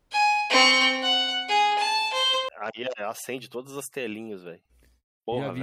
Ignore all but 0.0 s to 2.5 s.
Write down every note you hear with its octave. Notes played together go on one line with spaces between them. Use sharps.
G#5
C4 C#6
F#5
G#4
A5
C5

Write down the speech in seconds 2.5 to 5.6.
Aí é, acende todas as telinhas, velho. Já vi véio.